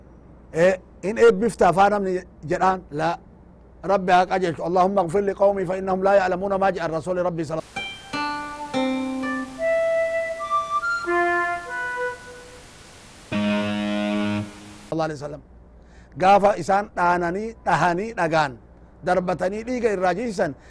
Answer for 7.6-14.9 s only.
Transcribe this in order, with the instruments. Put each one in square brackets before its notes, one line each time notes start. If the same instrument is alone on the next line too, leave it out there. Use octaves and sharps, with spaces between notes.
[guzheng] G5
D4
C4
D5
[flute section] E5
D6
F6
F4
B4
[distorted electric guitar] G#2 D#4